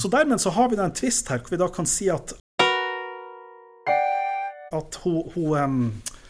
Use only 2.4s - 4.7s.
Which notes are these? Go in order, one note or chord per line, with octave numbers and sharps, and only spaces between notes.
F#4 A#4 B4
D5 F#5 G5 C7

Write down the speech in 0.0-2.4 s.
Så dermed så har vi da en tvist her, hvor vi da kan si at,